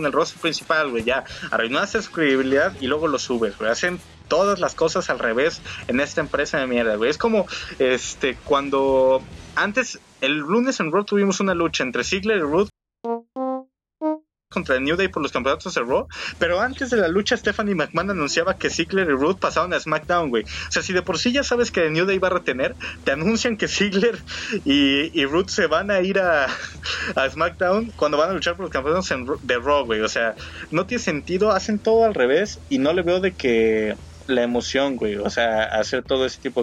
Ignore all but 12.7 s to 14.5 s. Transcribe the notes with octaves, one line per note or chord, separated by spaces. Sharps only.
A#3
C4
D#4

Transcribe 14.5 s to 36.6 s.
contra New Day por los campeonatos de Raw, pero antes de la lucha Stephanie McMahon anunciaba que Ziggler y Root pasaban a SmackDown, güey. O sea, si de por sí ya sabes que New Day va a retener, te anuncian que Ziggler y, y Root se van a ir a, a SmackDown cuando van a luchar por los campeonatos en de Raw, güey. O sea, no tiene sentido, hacen todo al revés y no le veo de que la emoción, güey. O sea, hacer todo ese tipo